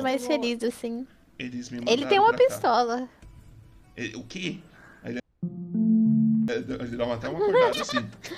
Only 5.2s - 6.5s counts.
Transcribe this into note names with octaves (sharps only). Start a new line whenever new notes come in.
F3
A3
D3